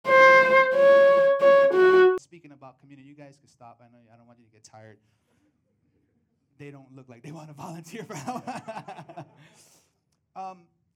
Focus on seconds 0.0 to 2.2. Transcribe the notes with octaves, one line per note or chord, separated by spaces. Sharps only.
C5
C#5
C#5
F#4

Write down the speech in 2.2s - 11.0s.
speaking about community. You guys can stop. I know I don't want you to get tired. They don't look like they want to volunteer for um,